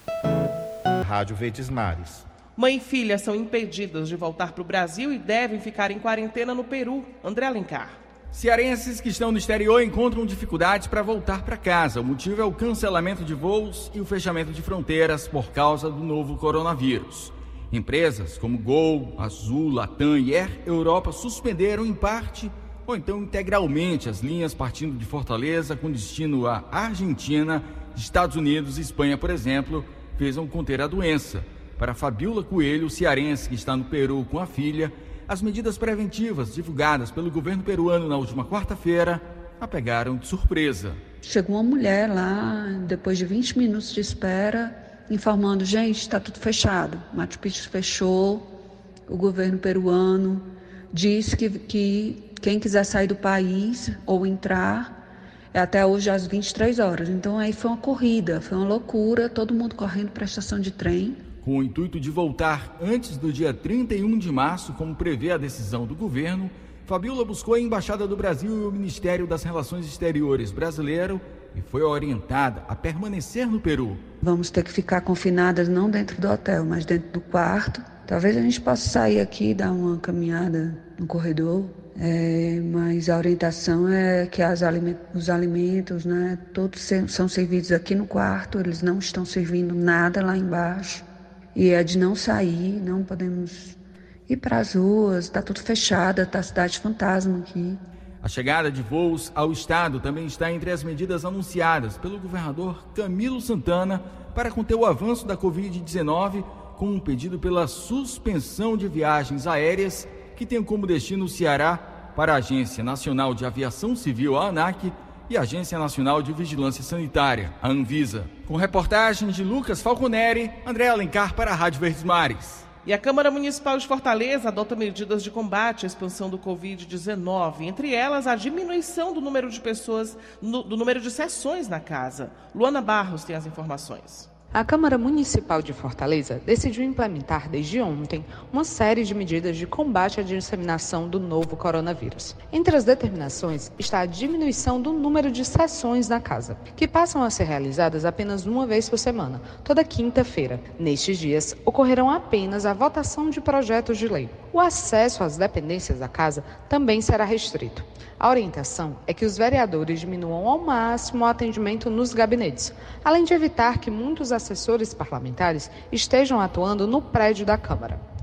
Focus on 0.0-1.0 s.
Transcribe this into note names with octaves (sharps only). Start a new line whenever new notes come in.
E5
E2 C#3 E3 A3 E5
B2 F#3 F#5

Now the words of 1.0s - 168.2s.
Rádio Verdes Mares. Mãe e filha são impedidas de voltar para o Brasil e devem ficar em quarentena no Peru. André Alencar. Cearenses que estão no exterior encontram dificuldades para voltar para casa. O motivo é o cancelamento de voos e o fechamento de fronteiras por causa do novo coronavírus. Empresas como Gol, Azul, Latam e Air Europa suspenderam em parte ou então integralmente as linhas partindo de Fortaleza com destino à Argentina, Estados Unidos e Espanha, por exemplo, visam conter a doença. Para Fabiola Coelho, cearense que está no Peru com a filha, as medidas preventivas divulgadas pelo governo peruano na última quarta-feira a pegaram de surpresa. Chegou uma mulher lá, depois de 20 minutos de espera, informando: gente, está tudo fechado. Machu Picchu fechou, o governo peruano disse que, que quem quiser sair do país ou entrar até hoje às 23 horas. Então aí foi uma corrida, foi uma loucura, todo mundo correndo para a estação de trem. Com o intuito de voltar antes do dia 31 de março, como prevê a decisão do governo, Fabiola buscou a Embaixada do Brasil e o Ministério das Relações Exteriores brasileiro e foi orientada a permanecer no Peru. Vamos ter que ficar confinadas não dentro do hotel, mas dentro do quarto. Talvez a gente possa sair aqui e dar uma caminhada no corredor, é, mas a orientação é que alimentos, os alimentos, né, todos são servidos aqui no quarto, eles não estão servindo nada lá embaixo. E é de não sair, não podemos ir para as ruas, está tudo fechado, está a cidade fantasma aqui. A chegada de voos ao estado também está entre as medidas anunciadas pelo governador Camilo Santana para conter o avanço da Covid-19, com um pedido pela suspensão de viagens aéreas que tem como destino o Ceará para a Agência Nacional de Aviação Civil, a ANAC, e a Agência Nacional de Vigilância Sanitária, a Anvisa. Com reportagem de Lucas Falconeri, André Alencar para a Rádio Verdes Mares. E a Câmara Municipal de Fortaleza adota medidas de combate à expansão do Covid-19, entre elas a diminuição do número de pessoas, no, do número de sessões na casa. Luana Barros tem as informações. A Câmara Municipal de Fortaleza decidiu implementar desde ontem uma série de medidas de combate à disseminação do novo coronavírus. Entre as determinações está a diminuição do número de sessões na casa, que passam a ser realizadas apenas uma vez por semana, toda quinta-feira. Nestes dias, ocorrerão apenas a votação de projetos de lei. O acesso às dependências da casa também será restrito. A orientação é que os vereadores diminuam ao máximo o atendimento nos gabinetes, além de evitar que muitos assessores parlamentares estejam atuando no prédio da Câmara.